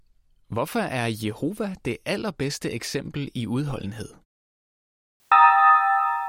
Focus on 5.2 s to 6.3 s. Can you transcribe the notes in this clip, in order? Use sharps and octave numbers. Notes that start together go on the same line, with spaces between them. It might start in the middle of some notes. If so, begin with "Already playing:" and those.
G5 A#5 D#6 E6 A6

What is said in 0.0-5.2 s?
Hvorfor er Jehova det allerbedste eksempel i udholdenhed?